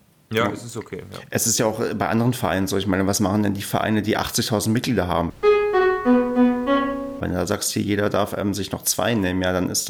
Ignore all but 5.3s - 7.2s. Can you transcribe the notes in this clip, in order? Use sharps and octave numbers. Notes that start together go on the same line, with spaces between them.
G#4
F#4
B3
B3
C#4